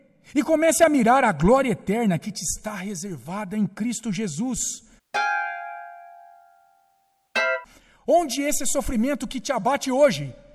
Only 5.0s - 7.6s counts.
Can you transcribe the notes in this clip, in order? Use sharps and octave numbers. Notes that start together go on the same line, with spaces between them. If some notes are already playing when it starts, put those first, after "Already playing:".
F5 G5 G#5
C5 E5 B5 F6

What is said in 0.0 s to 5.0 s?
e comece a mirar a glória eterna que te está reservada em Cristo Jesus,